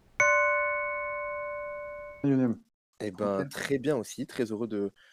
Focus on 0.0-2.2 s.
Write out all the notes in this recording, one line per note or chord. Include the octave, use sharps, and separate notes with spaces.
D5 C6 F#6 C#7